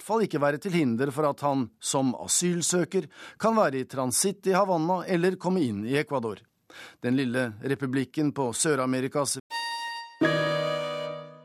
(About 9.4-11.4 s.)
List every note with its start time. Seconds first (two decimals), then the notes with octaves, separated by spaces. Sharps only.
9.51 A#5
10.21 D#3 B3 D#4 D5 G#6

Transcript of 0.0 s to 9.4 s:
fall ikke være til hinder for at han som asylsøker kan være i transitt i Havanna eller komme inn i Ecuador. Den lille republikken på Sør-Amerikas